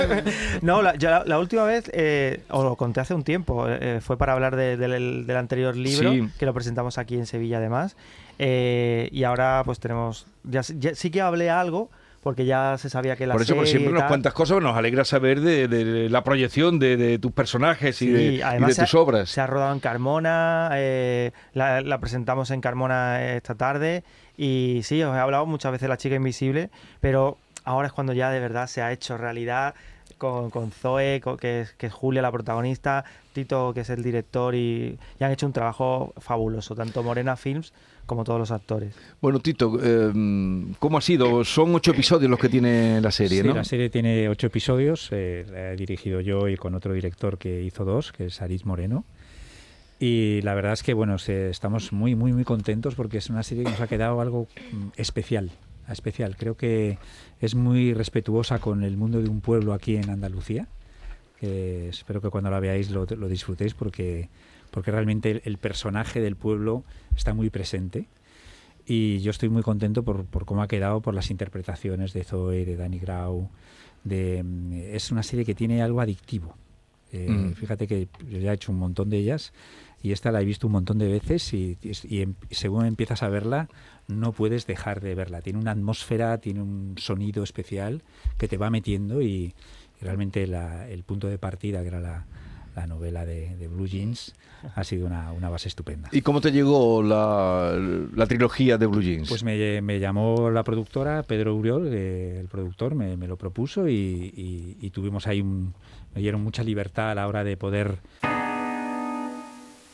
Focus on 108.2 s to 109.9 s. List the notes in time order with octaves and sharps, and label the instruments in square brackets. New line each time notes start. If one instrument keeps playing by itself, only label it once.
[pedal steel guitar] B3 D4 D#4 G#4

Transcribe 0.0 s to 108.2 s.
no, la, ya la, la última vez, eh, os lo conté hace un tiempo, eh, fue para hablar de- del, del anterior libro, Sí. que lo presentamos aquí en Sevilla además. Eh, y ahora pues tenemos, ya, ya sí que hablé algo, porque ya se sabía que la Por eso, pues siempre tal- cuentas cosas, nos alegra saber de, de la proyección de, de tus personajes y Sí, de, y de ha- tus obras. Se ha rodado en Carmona, eh, la, la presentamos en Carmona esta tarde y sí, os he hablado muchas veces de La Chica Invisible, pero ahora es cuando ya de verdad se ha hecho realidad con, con Zoe, que, es, que es Julia la protagonista, Tito que es el director y, y han hecho un trabajo fabuloso, tanto Morena Films como todos los actores. Bueno, Tito, eh, ¿cómo ha sido? Son ocho episodios los que tiene la serie, Sí, ¿no? la serie tiene ocho episodios, eh, la he dirigido yo y con otro director que hizo dos, que es Aris Moreno. Y la verdad es que bueno, se- estamos muy, muy, muy contentos porque es una serie que nos ha quedado algo mm, especial, especial. Creo que es muy respetuosa con el mundo de un pueblo aquí en Andalucía. que espero que cuando la veáis lo, lo disfrutéis porque, porque realmente el, el personaje del pueblo está muy presente. Y yo estoy muy contento por, por cómo ha quedado, por las interpretaciones de Zoe, de Danny Grau. De, mm, es una serie que tiene algo adictivo. Eh, Mm. Fíjate que yo ya he hecho un montón de ellas y esta la he visto un montón de veces y, y- y em- según empiezas a verla no puedes dejar de verla. Tiene una atmósfera, tiene un sonido especial que te va metiendo y, y realmente la- el punto de partida, que era la, la novela de, de Blue Jeans, ha sido una, una base estupenda. ¿Y cómo te llegó la, la trilogía de Blue Jeans? Pues me, me llamó la productora, Pedro Uriol, eh, el productor, me, me lo propuso y, y- y tuvimos ahí un, me dieron mucha libertad a la hora de poder